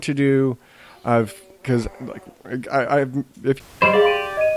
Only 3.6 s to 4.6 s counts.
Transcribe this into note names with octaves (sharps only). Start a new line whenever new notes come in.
G3 C5 D#5 B5 E7
G4 G#4 D5 F5
C6 D7 D#7
D#5 D#7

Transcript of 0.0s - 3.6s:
to do. I've because like I, I've if